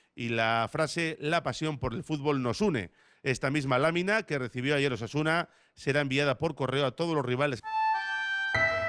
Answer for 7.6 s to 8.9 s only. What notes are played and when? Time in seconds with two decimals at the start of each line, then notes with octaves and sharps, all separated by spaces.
7.65 A5
7.94 G5
8.55 E5 B6